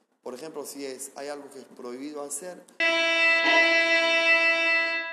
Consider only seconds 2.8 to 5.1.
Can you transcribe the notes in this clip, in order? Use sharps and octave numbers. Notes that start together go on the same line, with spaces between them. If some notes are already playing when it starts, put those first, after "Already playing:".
Already playing: E4
E4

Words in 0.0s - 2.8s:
por ejemplo, si es, hay algo que es prohibido hacer,